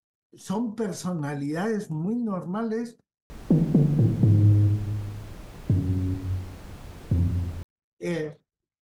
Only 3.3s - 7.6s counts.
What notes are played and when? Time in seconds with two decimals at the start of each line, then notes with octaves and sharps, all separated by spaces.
3.50 D#3
3.75 D3
3.99 A2
4.23 G#2
5.70 F#2
7.11 E2
7.16 F2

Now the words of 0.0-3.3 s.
son personalidades muy normales